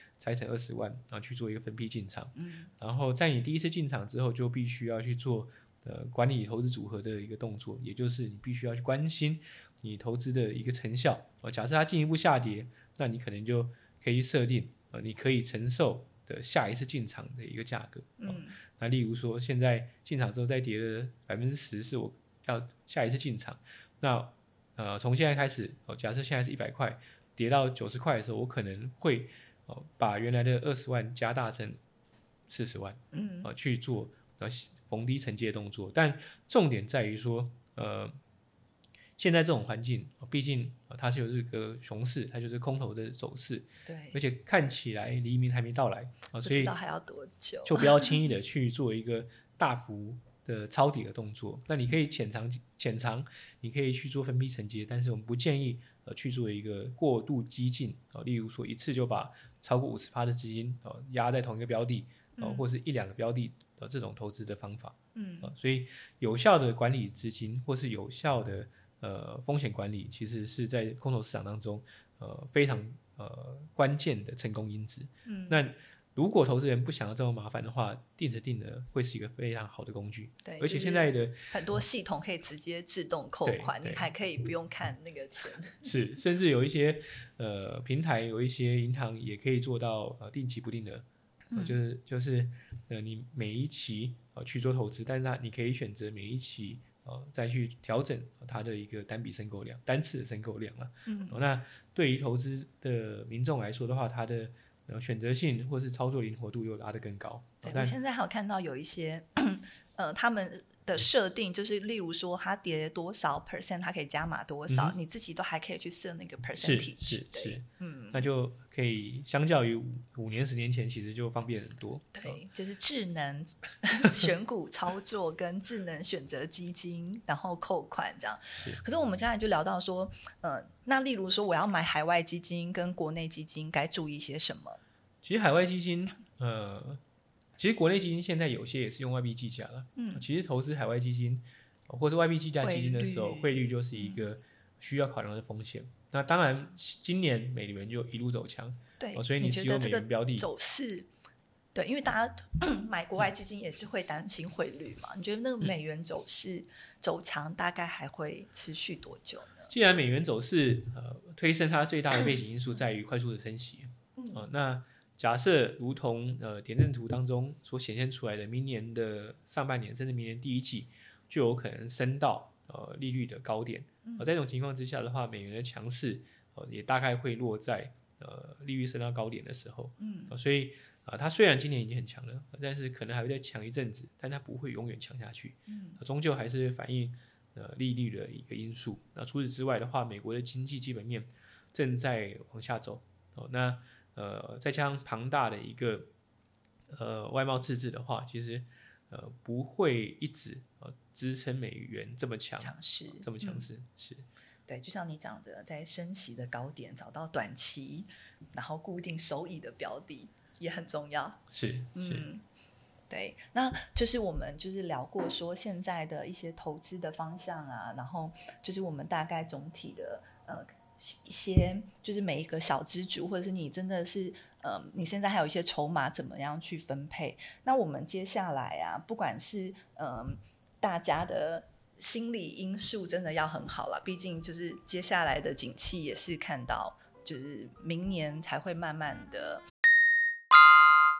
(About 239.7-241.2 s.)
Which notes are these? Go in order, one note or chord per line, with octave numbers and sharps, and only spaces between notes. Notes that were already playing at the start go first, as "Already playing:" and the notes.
A#6
C6 D#6 F6 C7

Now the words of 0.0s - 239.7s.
拆成二十万，然后去做一个分批进场。嗯，然后在你第一次进场之后，就必须要去做呃管理投资组合的一个动作，也就是你必须要去关心你投资的一个成效。哦，假设它进一步下跌，那你可能就可以设定呃你可以承受的下一次进场的一个价格。嗯，那例如说现在进场之后再跌了百分之十，是我要下一次进场，那。呃，从现在开始，哦，假设现在是一百块，跌到九十块的时候，我可能会哦把原来的二十万加大成四十万，嗯，啊去做呃逢低承接动作。但重点在于说，呃，现在这种环境，毕竟它是有这个熊市，它就是空头的走势，对，而且看起来黎明还没到来啊，所以还要多久？就不要轻易的去做一个大幅。的抄底的动作，那你可以潜藏潜藏，你可以去做分批承接，但是我们不建议呃去做一个过度激进啊，例如说一次就把超过五十趴的资金哦压在同一个标的哦，或是一两个标的的这种投资的方法，嗯。啊，所以有效的管理资金或是有效的呃风险管理，其实是在空头市场当中呃非常呃关键的成功因子，嗯，那。如果投资人不想要这么麻烦的话，定时定额会是一个非常好的工具。对，而且现在的很多系统可以直接自动扣款，你还可以不用看那个钱。是，甚至有一些呃平台，有一些银行也可以做到呃定期不定额，就是就是呃你每一期呃去做投资，但是它你可以选择每一期呃再去调整它的一个单笔申购量、单次的申购量了。嗯，那对于投资的民众来说的话，它的选择性或是操作灵活度又拉得更高。对我现在还有看到有一些，呃，他们的设定就是，例如说它跌多少 percent，它可以加码多少，你自己都还可以去设那个 percent。是是是，嗯，那就可以相较于五五年、十年前，其实就方便很多。对，就是智能选股操作跟智能选择基金，然后扣款这样。可是我们刚才就聊到说，呃，那例如说我要买海外基金跟国内基金，该注意些什么？其实海外基金，呃，其实国内基金现在有些也是用外币计价了。嗯，其实投资海外基金或是外币计价基金的时候，汇率就是一个需要考量的风险。那当然，今年美元就一路走强，对，所以你持有美元标的走势，对，因为大家买国外基金也是会担心汇率嘛。你觉得那个美元走势走强，大概还会持续多久呢？既然美元走势呃推升，它最大的背景因素在于快速的升息，嗯，那。假设如同呃点阵图当中所显现出来的，明年的上半年甚至明年第一季就有可能升到呃利率的高点。在这种情况之下的话，美元的强势呃也大概会落在呃利率升到高点的时候。嗯，所以啊，它虽然今年已经很强了，但是可能还会再强一阵子，但它不会永远强下去。嗯，终究还是反映呃利率的一个因素。那除此之外的话，美国的经济基本面正在往下走。哦，那呃再加上庞大的一个呃外贸赤字的话，其实。呃，不会一直呃支撑美元这么强强势，这么强势是。对，就像你讲的，在升息的高点找到短期，然后固定收益的标的也很重要。是，嗯，对，那就是我们就是聊过说现在的一些投资的方向啊，然后就是我们大概总体的呃。一些就是每一个小资主，或者是你真的是，嗯，你现在还有一些筹码，怎么样去分配？那我们接下来啊，不管是嗯，大家的心理因素真的要很好了，毕竟就是接下来的景气也是看到，就是明年才会慢慢的。